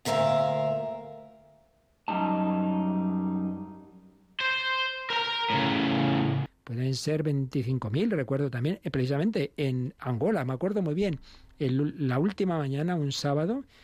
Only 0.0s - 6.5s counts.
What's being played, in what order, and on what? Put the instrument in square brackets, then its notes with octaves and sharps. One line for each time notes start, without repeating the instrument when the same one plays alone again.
[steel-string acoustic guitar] D2 A#2 A#4 E5 F5
[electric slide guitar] F#2 G3 D#4 A5
[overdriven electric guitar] C5
A#4 A#5
A2 C#3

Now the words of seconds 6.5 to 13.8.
pueden ser 25 mil, recuerdo también, eh, precisamente en Angola, me acuerdo muy bien, la última mañana, un sábado,